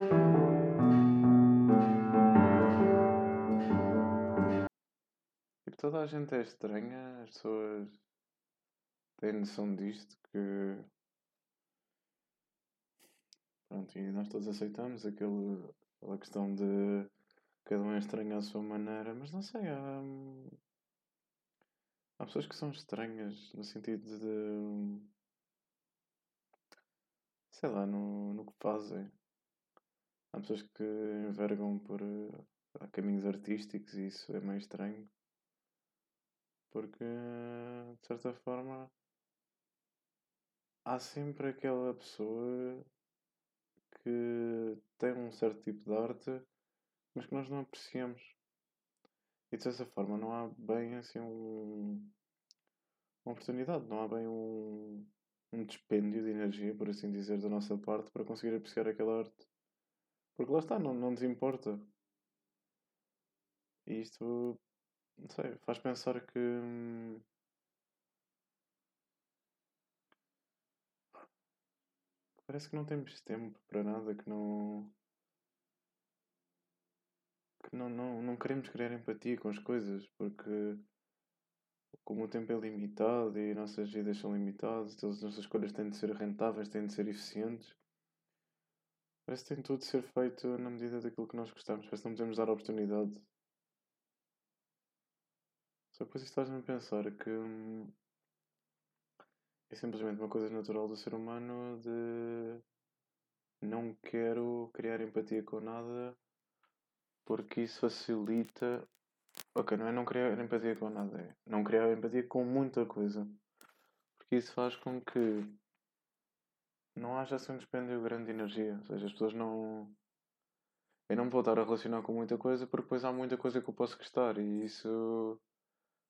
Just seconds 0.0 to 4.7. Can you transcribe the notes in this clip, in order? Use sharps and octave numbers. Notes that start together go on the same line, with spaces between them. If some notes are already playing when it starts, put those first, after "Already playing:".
Already playing: G3
E3
D3
B2
B2
A2
A2
G2
A2
G3
A2
G2
A2
G2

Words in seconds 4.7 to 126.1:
Tipo, toda a gente é estranha, as pessoas têm noção disto que. Pronto, e nós todos aceitamos aquele, aquela questão de cada um é estranho à sua maneira, mas não sei, há, há pessoas que são estranhas no sentido de. sei lá, no, no que fazem. Há pessoas que envergam por uh, caminhos artísticos e isso é meio estranho. Porque, de certa forma, há sempre aquela pessoa que tem um certo tipo de arte, mas que nós não apreciamos. E de certa forma não há bem assim um, uma oportunidade, não há bem um, um dispêndio de energia, por assim dizer, da nossa parte para conseguir apreciar aquela arte. Porque lá está, não, não nos importa. E isto não sei, faz pensar que. Hum, parece que não temos tempo para nada, que não. que não, não, não queremos criar empatia com as coisas, porque. como o tempo é limitado e nossas vidas são limitadas, todas as nossas escolhas têm de ser rentáveis, têm de ser eficientes. Parece que tem tudo de ser feito na medida daquilo que nós gostamos. Parece que não podemos dar oportunidade só que depois isto faz-me pensar que hum, é simplesmente uma coisa natural do ser humano de não quero criar empatia com nada porque isso facilita. Ok, não é não criar empatia com nada, é não criar empatia com muita coisa. Porque isso faz com que não haja assim um dispêndio grande de energia. Ou seja, as pessoas não. Eu não me vou estar a relacionar com muita coisa porque depois há muita coisa que eu posso gostar e isso